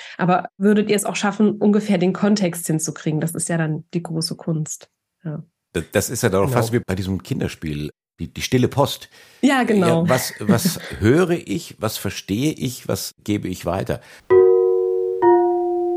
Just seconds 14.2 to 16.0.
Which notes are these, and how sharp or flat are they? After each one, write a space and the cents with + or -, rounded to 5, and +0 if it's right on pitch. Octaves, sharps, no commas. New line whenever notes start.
F#4 +0 A#4 +0
F4 +0 F5 +45